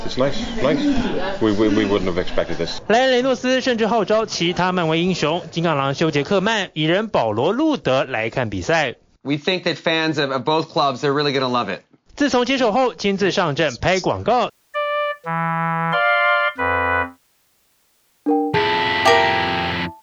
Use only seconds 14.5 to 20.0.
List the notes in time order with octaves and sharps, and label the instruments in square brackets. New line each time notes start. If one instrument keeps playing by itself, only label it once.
[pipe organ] D5
E3
D5 F5 C6
F2 B4
[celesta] D4 A#4 G5
[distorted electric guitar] F2 E4 [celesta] G#4 [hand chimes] A5
[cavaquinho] G4 A#4 [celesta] E5 D6